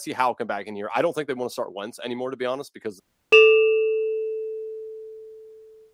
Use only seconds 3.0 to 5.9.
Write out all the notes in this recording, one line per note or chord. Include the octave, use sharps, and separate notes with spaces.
A4 E7 F7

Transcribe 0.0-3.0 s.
see Howell come back in here. I don't think they want to start Wentz anymore, to be honest, because